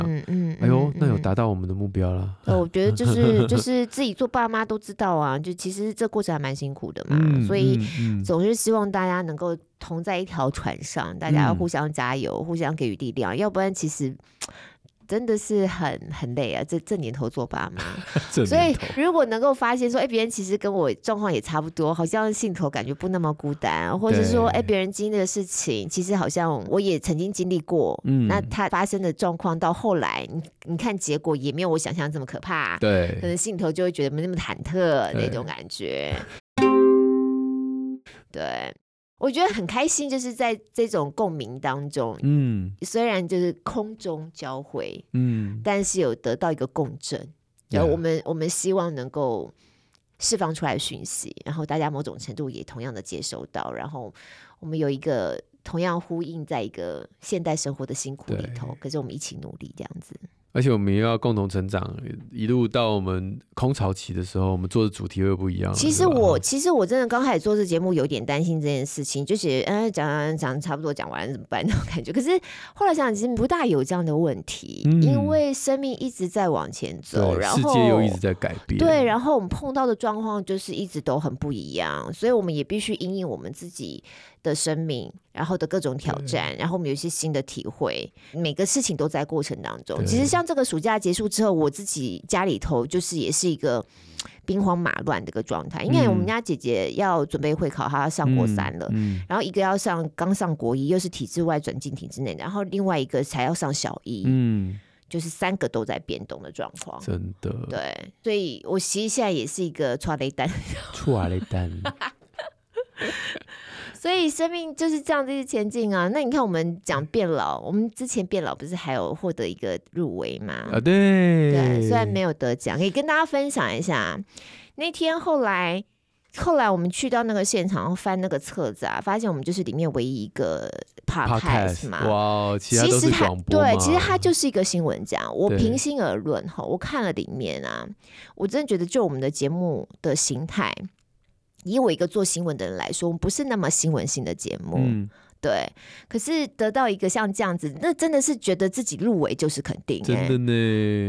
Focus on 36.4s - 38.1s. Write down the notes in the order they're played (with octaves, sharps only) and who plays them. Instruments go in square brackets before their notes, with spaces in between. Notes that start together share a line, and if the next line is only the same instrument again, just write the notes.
[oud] C4 G4